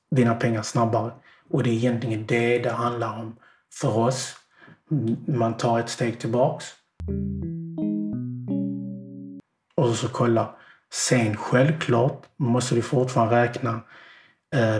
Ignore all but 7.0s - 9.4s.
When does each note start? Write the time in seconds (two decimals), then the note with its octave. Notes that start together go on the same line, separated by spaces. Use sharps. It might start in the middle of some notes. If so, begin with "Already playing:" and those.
Already playing: E2
7.08 C#3 G3
7.42 E3
7.78 G#3 D#4
8.13 B2
8.48 G3 C#4